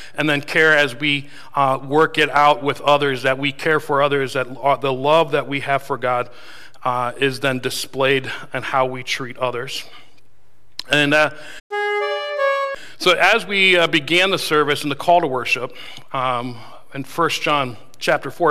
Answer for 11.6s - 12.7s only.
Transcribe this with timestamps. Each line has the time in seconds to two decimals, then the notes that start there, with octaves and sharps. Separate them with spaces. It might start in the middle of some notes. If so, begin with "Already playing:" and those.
11.72 G#4
12.01 D5
12.38 C#5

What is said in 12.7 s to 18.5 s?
so, as we uh, began the service and the call to worship um, in 1 John chapter 4.